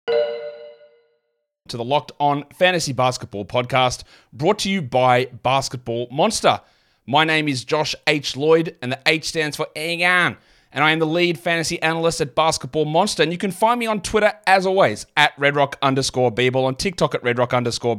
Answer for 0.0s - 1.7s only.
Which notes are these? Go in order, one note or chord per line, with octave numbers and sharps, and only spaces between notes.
A#4 D5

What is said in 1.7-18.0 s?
to the Locked On Fantasy Basketball podcast brought to you by Basketball Monster. My name is Josh H. Lloyd, and the H stands for Egan and I am the lead fantasy analyst at Basketball Monster. And you can find me on Twitter, as always, at redrock underscore Beeble, on TikTok at redrock underscore